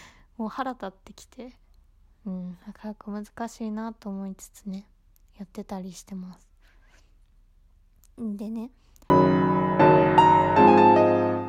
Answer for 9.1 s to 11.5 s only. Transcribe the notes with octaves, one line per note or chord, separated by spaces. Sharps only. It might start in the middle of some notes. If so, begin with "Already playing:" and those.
Already playing: F#1 F#2 D#3 F#3 B5
F#1 F#2 D#3 F#3 A5
A#5
G#2 F3 G#3 C4 A5
G#5
A5
D#5